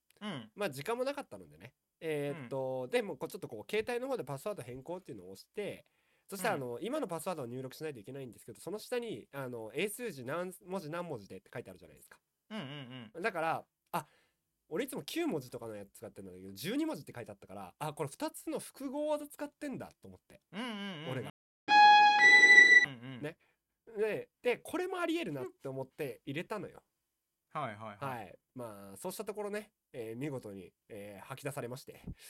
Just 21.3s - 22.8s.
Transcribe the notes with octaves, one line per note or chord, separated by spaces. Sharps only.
G#5
B6